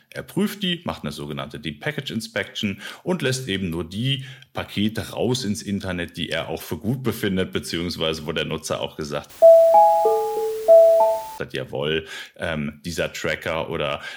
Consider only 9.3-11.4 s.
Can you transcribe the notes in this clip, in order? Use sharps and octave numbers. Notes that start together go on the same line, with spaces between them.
E5
G#5
A4
A4
E5
A5